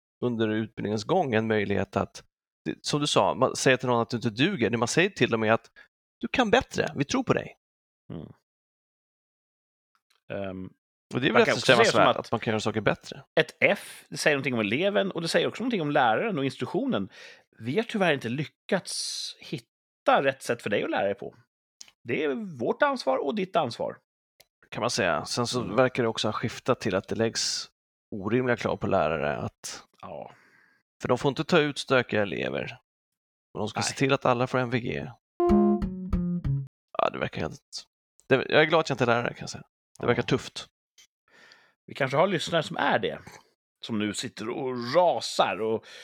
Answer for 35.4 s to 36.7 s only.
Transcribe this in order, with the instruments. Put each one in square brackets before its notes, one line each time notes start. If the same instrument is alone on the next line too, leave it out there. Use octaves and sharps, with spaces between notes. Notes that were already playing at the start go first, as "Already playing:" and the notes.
Already playing: [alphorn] F4
[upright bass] G#3
F#3
F3
C#3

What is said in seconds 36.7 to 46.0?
Ja, det verkar helt... Det, jag är glad att jag inte är lärare kan jag säga. Det verkar tufft. vi kanske har lyssnare som är det. Som nu sitter och rasar och,